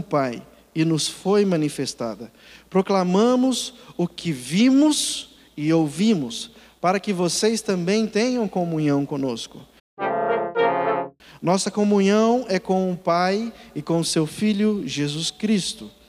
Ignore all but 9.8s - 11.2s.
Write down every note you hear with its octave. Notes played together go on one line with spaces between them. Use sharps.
C#2 C#3 F3 G3 A3 G4
A#3 A#4
D2 C#3 F3 A#3 A#4
A3 A4